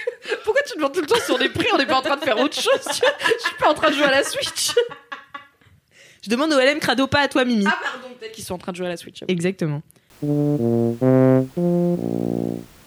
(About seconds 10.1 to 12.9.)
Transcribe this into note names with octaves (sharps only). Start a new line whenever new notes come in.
D3
A#2
C3
F3
A#1